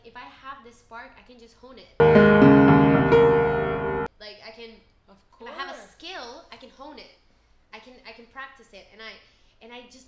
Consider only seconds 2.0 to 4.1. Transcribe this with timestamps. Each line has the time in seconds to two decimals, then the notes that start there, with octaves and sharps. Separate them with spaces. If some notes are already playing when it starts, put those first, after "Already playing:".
Already playing: D#2 G#2 A#3 A#4
2.15 G#3
2.41 C#3
2.68 D#2
2.94 C2
3.12 A#4